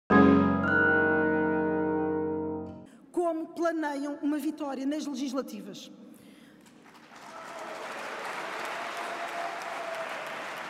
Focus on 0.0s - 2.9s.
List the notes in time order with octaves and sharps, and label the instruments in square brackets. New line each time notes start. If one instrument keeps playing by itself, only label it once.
[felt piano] F#1 G#4 [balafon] G#3 C#4 C#5 [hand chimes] B4 D#6 G#6
[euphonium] D#3 [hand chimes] F6 F#6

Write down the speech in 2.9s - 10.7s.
Como planeiam uma vitória nas legislativas?